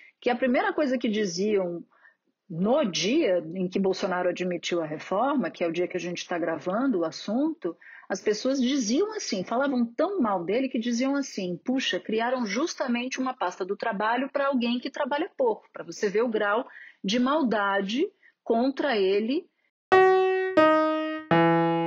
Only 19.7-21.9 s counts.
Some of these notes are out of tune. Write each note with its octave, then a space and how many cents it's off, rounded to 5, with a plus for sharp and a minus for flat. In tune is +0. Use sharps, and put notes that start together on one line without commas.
F#4 +30
D#4 +5
E3 +20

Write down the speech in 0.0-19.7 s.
que a primeira coisa que diziam no dia em que Bolsonaro admitiu a reforma, que é o dia que a gente está gravando o assunto, as pessoas diziam assim, falavam tão mal dele que diziam assim: puxa, criaram justamente uma pasta do trabalho para alguém que trabalha pouco, para você ver o grau de maldade contra ele